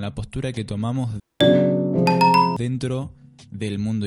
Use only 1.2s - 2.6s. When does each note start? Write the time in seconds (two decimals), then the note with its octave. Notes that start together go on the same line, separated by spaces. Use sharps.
1.40 C#3 F#3 B3 D4 D5
1.93 C3 F3 G#3
2.07 A5
2.21 A#5
2.34 B5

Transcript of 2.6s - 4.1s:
dentro del mundo